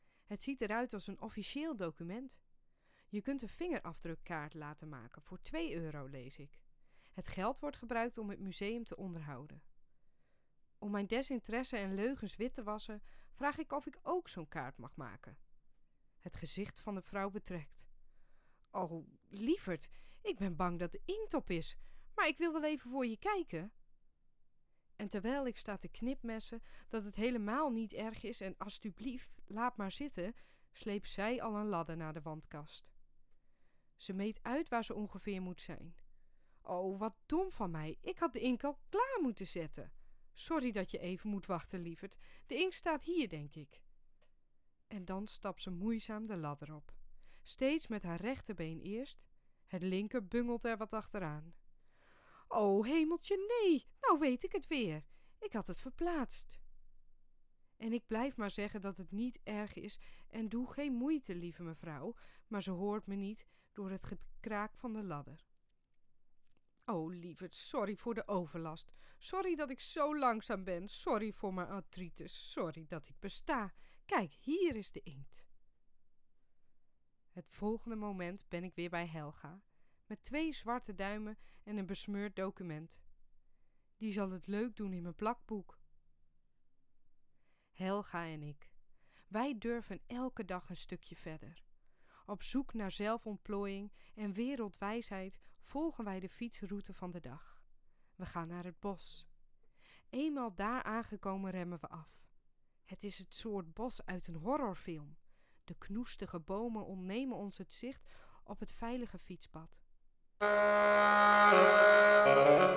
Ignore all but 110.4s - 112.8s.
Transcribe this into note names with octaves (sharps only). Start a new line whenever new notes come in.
G#3
F#3
G#3
C#3
C#3
D3
F#3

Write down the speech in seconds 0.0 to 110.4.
Het ziet eruit als een officieel document. Je kunt een vingerafdrukkaart laten maken voor 2 euro, lees ik. Het geld wordt gebruikt om het museum te onderhouden. Om mijn desinteresse en leugens wit te wassen, vraag ik of ik ook zo'n kaart mag maken. Het gezicht van de vrouw betrekt. Oh, lieverd, ik ben bang dat de inkt op is, maar ik wil wel even voor je kijken. En terwijl ik sta te knipmessen dat het helemaal niet erg is en alstublieft, laat maar zitten, sleept zij al een ladder naar de wandkast. Ze meet uit waar ze ongeveer moet zijn. Oh, wat dom van mij. Ik had de ink al klaar moeten zetten. Sorry dat je even moet wachten, lieverd. De ink staat hier, denk ik. En dan stapt ze moeizaam de ladder op. Steeds met haar rechterbeen eerst. Het linker bungelt er wat achteraan. Oh, hemeltje, nee, nou weet ik het weer. Ik had het verplaatst. En ik blijf maar zeggen dat het niet erg is en doe geen moeite, lieve mevrouw, maar ze hoort me niet door het gekraak van de ladder. Oh, lieverd, sorry voor de overlast. Sorry dat ik zo langzaam ben. Sorry voor mijn artritis. Sorry dat ik besta. Kijk, hier is de inkt. Het volgende moment ben ik weer bij Helga, met twee zwarte duimen en een besmeurd document. Die zal het leuk doen in mijn plakboek. Helga en ik. Wij durven elke dag een stukje verder. Op zoek naar zelfontplooiing en wereldwijsheid volgen wij de fietsroute van de dag. We gaan naar het bos. Eenmaal daar aangekomen remmen we af. Het is het soort bos uit een horrorfilm. De knoestige bomen ontnemen ons het zicht op het veilige fietspad.